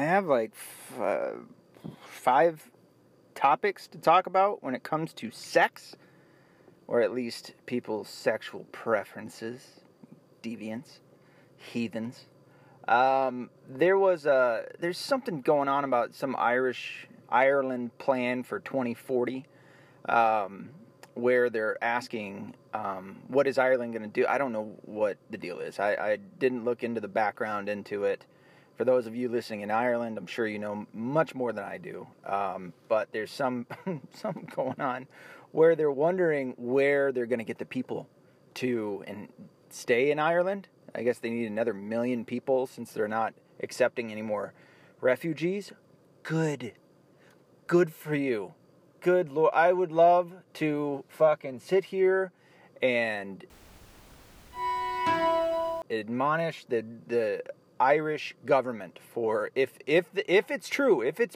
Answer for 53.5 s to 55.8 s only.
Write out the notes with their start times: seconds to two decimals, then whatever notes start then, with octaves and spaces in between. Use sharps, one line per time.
54.54 F#4 B5
55.06 E4